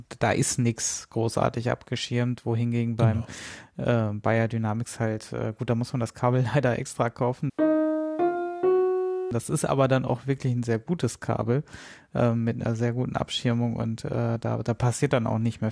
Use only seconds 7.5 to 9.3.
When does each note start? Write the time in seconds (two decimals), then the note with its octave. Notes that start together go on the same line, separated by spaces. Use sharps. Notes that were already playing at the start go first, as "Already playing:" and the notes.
7.59 D#4
8.19 F4
8.63 F#4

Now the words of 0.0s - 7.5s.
da ist nix großartig abgeschirmt, wohingegen beim äh, Bayer Dynamics halt, äh, gut, da muss man das Kabel leider extra kaufen.